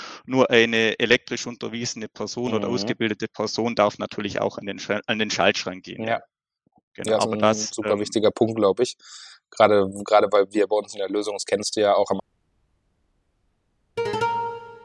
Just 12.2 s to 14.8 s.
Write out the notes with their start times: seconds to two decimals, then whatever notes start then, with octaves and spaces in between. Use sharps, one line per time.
13.97 A#4
14.05 G#3
14.13 A4
14.21 A#4